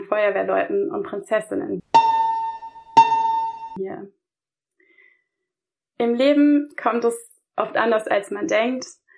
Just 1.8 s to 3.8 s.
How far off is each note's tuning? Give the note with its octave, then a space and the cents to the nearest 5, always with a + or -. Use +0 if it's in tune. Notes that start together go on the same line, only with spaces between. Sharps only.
A5 +40
A5 +45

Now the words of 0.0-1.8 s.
Feuerwehrleuten und Prinzessinnen